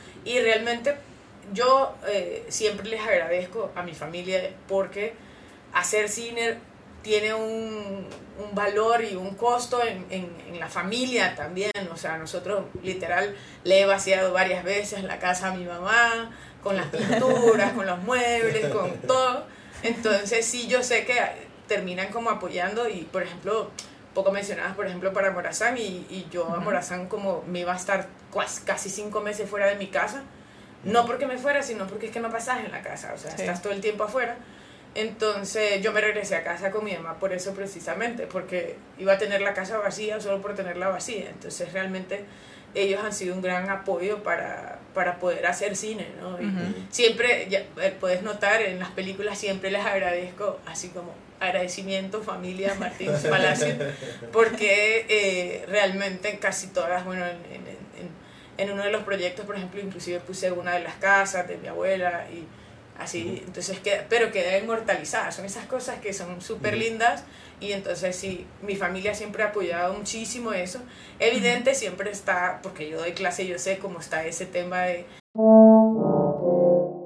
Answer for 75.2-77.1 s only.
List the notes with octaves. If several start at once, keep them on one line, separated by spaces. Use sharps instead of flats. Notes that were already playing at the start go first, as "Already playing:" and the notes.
A3
C2 F2 D3 D#3 F#3 G#3
D#3 F#3 C4 F4 C5